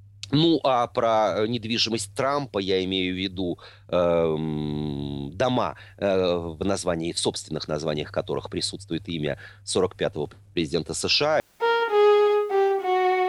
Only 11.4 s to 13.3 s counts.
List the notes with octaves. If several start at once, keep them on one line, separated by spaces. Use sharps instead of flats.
A#4
G#4
G4
F#4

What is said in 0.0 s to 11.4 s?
Ну, а про недвижимость Трампа я имею в виду э, дома, э, в названии, в собственных названиях которых присутствует имя 45-го президента США.